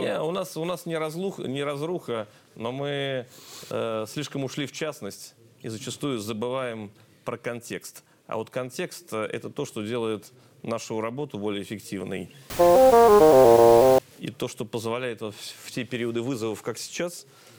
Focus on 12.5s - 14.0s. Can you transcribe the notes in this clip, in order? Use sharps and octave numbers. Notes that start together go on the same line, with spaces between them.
F3
C4
A#3
G#3
D#3
C3
A#2
A#2
C3